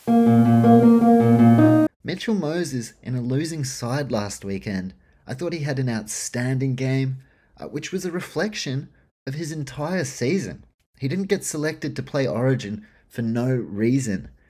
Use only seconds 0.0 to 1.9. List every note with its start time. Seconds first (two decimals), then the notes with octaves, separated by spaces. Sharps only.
0.07 A#3
0.26 A#2
0.45 A#2
0.64 A#3
0.83 A#3
1.01 A#3
1.20 A#2
1.39 A#2
1.58 D#4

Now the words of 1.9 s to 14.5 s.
Mitchell Moses in a losing side last weekend, I thought he had an outstanding game, uh, which was a reflection of his entire season. He didn't get selected to play Origin for no reason.